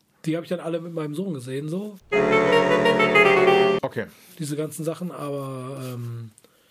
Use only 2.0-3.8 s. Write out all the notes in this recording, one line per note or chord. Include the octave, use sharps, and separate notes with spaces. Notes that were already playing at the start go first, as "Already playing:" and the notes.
D2 C#3 F#3 A3 G#4
A4
B4
A#4
B4
A#4
A4
G#4
G4
F#4
G4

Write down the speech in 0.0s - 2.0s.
Die habe ich dann alle mit meinem Sohn gesehen, so.